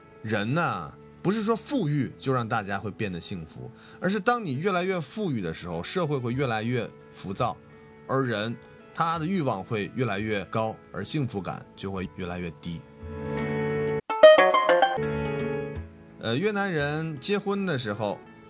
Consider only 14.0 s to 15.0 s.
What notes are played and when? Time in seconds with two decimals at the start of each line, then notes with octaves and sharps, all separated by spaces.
14.10 A4
14.23 D#5
14.38 F#3
14.54 C6
14.69 F3
14.82 G5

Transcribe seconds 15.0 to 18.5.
呃，越南人结婚的时候。